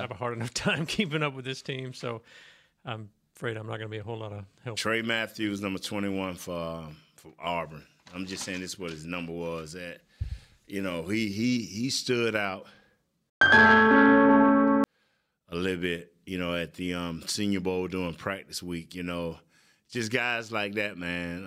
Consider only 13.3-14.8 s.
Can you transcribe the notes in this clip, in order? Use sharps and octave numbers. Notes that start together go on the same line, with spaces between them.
G6
A3 G#6
C#4
A3